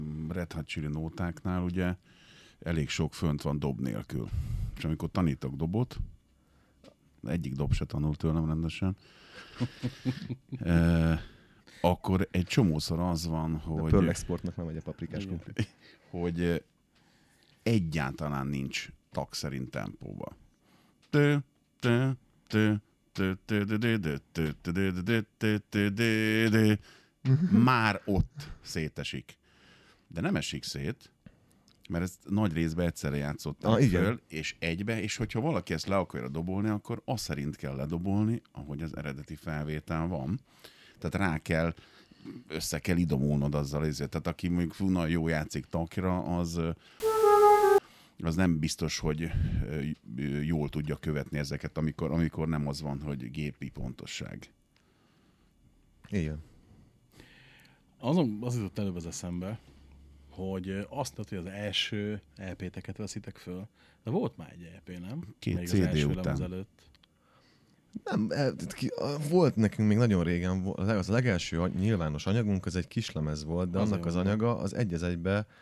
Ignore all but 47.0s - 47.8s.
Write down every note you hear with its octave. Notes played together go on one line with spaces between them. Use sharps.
A4
G#4
G#4
G4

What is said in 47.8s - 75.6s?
az nem biztos, hogy jól tudja követni ezeket, amikor, amikor nem az van, hogy gépi pontosság. Igen. Azon az jutott előbb az eszembe, hogy azt mondtad, hogy az első EP-teket veszitek föl, de volt már egy EP, nem? Két Még az CD első után. előtt. Nem, a- volt nekünk még nagyon régen, az az legelső a- nyilvános anyagunk, az egy kislemez volt, de Az annak jó. az anyaga az egy az egybe